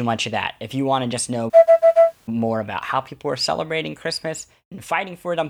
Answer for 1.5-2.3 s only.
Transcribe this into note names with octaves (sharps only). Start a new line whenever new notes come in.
E5
E5
E5
E5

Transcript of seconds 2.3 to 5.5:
more about how people are celebrating christmas and fighting for it on